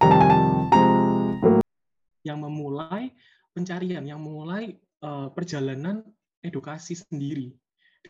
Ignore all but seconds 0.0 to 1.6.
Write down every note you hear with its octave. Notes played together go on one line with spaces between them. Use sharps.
F2 C3 D#3 G3 A#5
A5
G#5
A5
C3 F3 G#3 A#5
A2 F#3 A#3